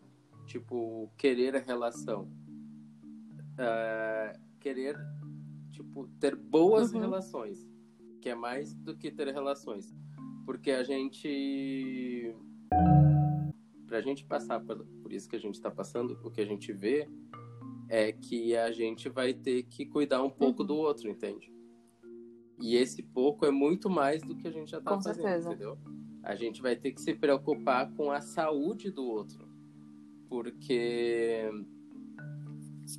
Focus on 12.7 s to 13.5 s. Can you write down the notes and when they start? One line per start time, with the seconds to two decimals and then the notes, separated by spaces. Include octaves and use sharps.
12.72 E2
12.79 F3
12.86 D3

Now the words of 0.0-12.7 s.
tipo, querer a relação. É, querer, tipo, ter boas Uhum. relações. Que é mais do que ter relações. Porque a gente.